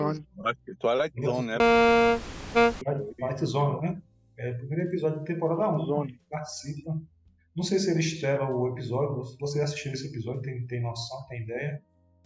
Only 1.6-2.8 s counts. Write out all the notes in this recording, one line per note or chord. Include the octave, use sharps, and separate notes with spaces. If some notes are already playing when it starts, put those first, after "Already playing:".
Already playing: A#3
A#3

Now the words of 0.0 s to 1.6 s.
Zone. Twilight Zone, né?